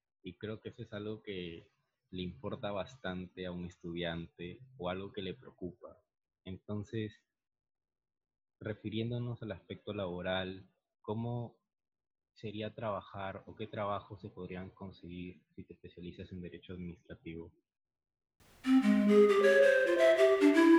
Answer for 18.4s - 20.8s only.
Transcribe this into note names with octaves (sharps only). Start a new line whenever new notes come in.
C4
G#3
G#4
G4
C#5
C5
F4
E5
G4
D4
E4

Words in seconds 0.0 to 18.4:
y creo que eso es algo que le importa bastante a un estudiante o algo que le preocupa. Entonces, refiriéndonos al aspecto laboral, ¿cómo sería trabajar o qué trabajos se podrían conseguir si te especializas en derecho administrativo?